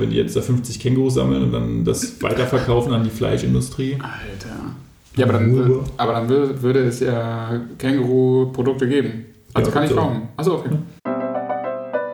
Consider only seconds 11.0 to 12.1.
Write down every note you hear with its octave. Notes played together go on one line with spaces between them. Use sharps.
B2 G3 C4 C5 E5
C5 E5
D5 F#5
D5 F#5
C5 E5
B4 D5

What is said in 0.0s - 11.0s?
wenn die jetzt da 50 Kängurus sammeln und dann das weiterverkaufen an die Fleischindustrie. Alter. Ja, aber dann, aber dann würde, es ja Känguru-Produkte geben. Also Ja, kann ich so. kaufen. Achso, okay.